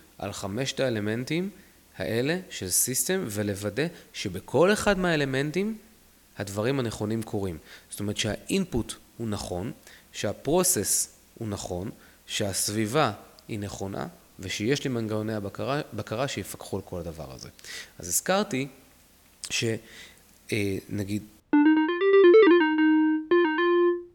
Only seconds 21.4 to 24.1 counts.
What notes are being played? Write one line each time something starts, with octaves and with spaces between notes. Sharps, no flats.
D4
D#4
D#4
F4
G4
G4
F4
A4
G4
D#4
F4
D#4
D#4
F4
D#4
F4